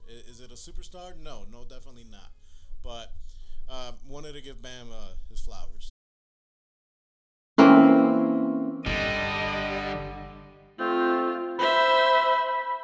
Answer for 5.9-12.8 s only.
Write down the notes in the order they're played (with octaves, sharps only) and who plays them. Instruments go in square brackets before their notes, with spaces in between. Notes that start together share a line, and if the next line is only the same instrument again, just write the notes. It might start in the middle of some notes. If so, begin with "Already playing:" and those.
[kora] E3 A#3 C4 [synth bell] C#4
[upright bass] G1 [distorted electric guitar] D3 [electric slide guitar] G3 [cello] D#5
[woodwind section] F2 A3 C4 [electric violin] F4
[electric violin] C5 E5 [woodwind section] B5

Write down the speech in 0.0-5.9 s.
I- Is, it a superstar? No, no, definitely not. But um, wanted to give Bam uh, his flowers.